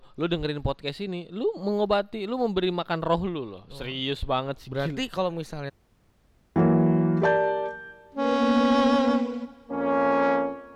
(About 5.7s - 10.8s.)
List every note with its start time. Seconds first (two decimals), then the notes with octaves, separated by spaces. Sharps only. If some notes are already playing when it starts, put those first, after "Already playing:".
6.56 E3 F#3 A#3
7.21 G4 A#4 D5 A5 G6
8.15 A#3 B3 C#4 B4
9.70 F2 A#3 C#4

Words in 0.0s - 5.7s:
Lu dengerin podcast ini, lu mengobati, lu memberi makan roh lu loh. Serius banget sih. Berarti kalau misalnya